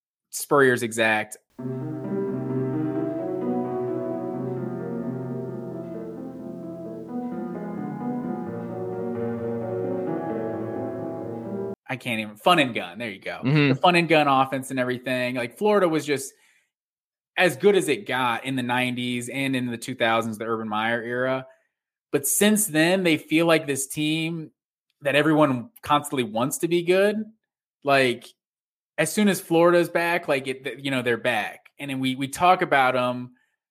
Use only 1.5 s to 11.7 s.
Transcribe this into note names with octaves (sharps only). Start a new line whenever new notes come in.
C3
D#3
G3
C3
C3
D#3
E4
F#3
B3
B2
E4
F#3
C3
F3
A#3
C3
C3
F3
E4
A3
C4
F3
E4
A3
B3
F3
G#3
D3
B3
F3
A#2
F#3
A#3
A#2
A#2
F#3
C4
E3
A3
A2
C4
E3
A#2
G3